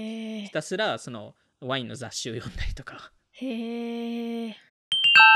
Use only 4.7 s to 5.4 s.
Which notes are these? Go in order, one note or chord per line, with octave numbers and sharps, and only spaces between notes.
G7
F7
A5 E6 G6 E7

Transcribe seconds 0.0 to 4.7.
えーひ、たすら、その、ワインの雑誌を読んだりとか、へえ。